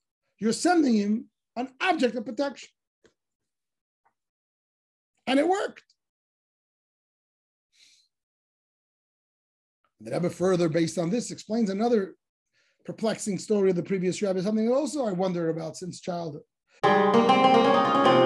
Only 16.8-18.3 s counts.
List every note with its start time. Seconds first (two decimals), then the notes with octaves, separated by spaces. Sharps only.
16.83 G#2 G3 G#3
17.14 A#3
17.29 C4
17.44 C4
17.54 A#3
17.64 C#4
17.74 D#4
17.85 F4
17.95 C#4
18.04 C3 F3 C4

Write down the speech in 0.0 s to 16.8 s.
you're sending him an object of protection, and it worked. The Rebbe further, based on this, explains another perplexing story of the previous Rebbe, something that also I wonder about since childhood.